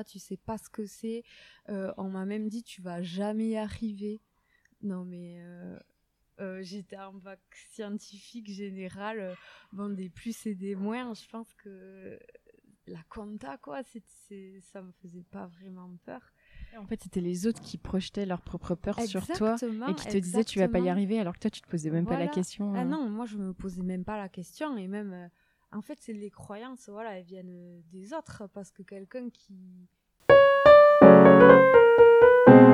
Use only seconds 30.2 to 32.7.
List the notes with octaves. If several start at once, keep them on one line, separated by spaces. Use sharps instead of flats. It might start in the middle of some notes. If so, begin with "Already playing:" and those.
C#5
D5
C#3 F#3 A3 C#4 D5
C#5
B4
C5
A#4
A#4
B4
B2 G#3 C4 C5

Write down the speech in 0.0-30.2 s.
tu sais pas ce que c'est. on m'a même dit tu vas jamais y arriver. Non, mais euh, euh, j'étais en bac scientifique général. Euh, bon, des plus et des moins. Je pense que la compta, quoi, c'est, ça me faisait pas vraiment peur. En fait, c'était les autres qui projetaient leur propre peur sur toi et qui te disaient tu vas pas y arriver alors que toi tu te posais même pas la question. Ah hein. non, moi je me posais même pas la question et même en fait c'est les croyances voilà elles viennent des autres parce que quelqu'un qui